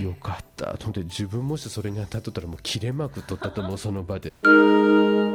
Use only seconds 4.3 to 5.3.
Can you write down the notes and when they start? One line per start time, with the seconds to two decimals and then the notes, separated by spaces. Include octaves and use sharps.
4.45 G#3 D#4 A#4 F6